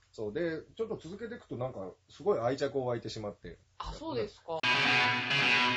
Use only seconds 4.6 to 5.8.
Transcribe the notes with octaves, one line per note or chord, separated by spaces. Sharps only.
B2
C#3
B2
C#3
B2